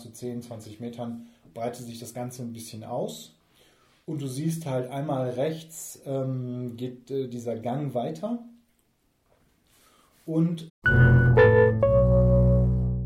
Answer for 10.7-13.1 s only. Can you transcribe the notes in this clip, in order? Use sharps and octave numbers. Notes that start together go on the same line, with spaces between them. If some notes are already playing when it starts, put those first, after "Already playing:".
F1 B2 F#6
A2 A4 B4 A6
B1 C#5